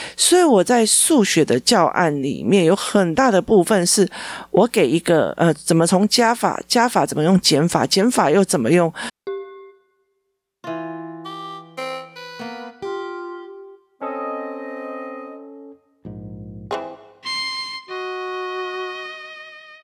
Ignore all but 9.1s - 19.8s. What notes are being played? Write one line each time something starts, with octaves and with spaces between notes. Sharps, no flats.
G4
E3 F4
G4
C4
B4
A#3 B3
F4 G4
C4 C#4 A4 D#5
A#1 G#2
E3 C4 G#4
C6 C7
F#4 D#5